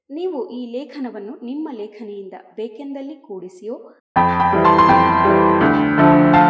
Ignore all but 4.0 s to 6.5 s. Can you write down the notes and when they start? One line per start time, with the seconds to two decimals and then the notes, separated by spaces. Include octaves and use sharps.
4.16 F2 G5 B5
4.40 G5 B5
4.53 E3 G3
4.64 A5 C6
4.78 C6
4.88 F2 G5 B5
5.25 E3 G3
5.61 D2
5.98 D3 F3 A3
6.33 F5 A5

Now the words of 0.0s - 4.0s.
ನೀವು ಈ ಲೇಖನವನ್ನು ನಿಮ್ಮ ಲೇಖನಿಯಿಂದ ಬೇಕೆಂದಲ್ಲಿ ಕೂಡಿಸಿಯೋ,